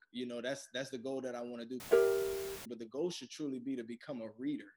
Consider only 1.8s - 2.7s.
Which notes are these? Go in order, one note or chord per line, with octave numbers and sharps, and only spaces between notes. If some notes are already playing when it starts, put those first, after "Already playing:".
G4 A#4 C#5 E5